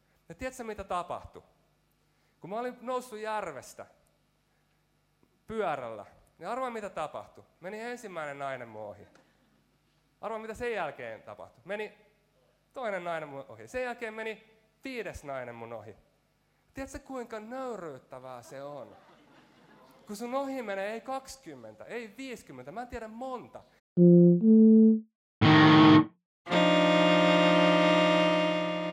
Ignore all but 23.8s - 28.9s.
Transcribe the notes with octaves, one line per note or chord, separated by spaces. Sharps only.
F3
A3
A2 D#3
F3 D4 D#4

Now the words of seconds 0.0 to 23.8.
ja tiedätkö mitä tapahtui? Kun mä olin noussut järvestä pyörällä, niin arvaa mitä tapahtui. Meni ensimmäinen nainen mun ohi. Arvaa mitä sen jälkeen tapahtui. Meni toinen nainen mun ohi. Sen jälkeen meni viides nainen mun ohi. Tiedätkö kuinka nöyryyttävää se on? Kun sun ohi menee ei 20, ei 50, mä en tiedä monta,